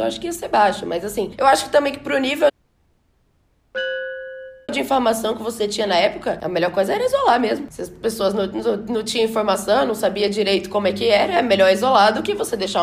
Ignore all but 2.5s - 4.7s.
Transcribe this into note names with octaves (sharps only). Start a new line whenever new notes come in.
C5 F#6 G#6 F#7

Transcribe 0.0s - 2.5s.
acho que ia ser baixo. Mas assim, eu acho que também que pro nível